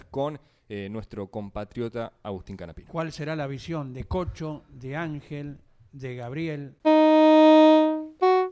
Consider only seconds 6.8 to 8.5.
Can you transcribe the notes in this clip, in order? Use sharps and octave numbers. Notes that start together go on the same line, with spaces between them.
D#4
F#4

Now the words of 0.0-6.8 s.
con eh, nuestro compatriota Agustín Canapino. ¿Cuál será la visión de Cocho, de Ángel, de Gabriel,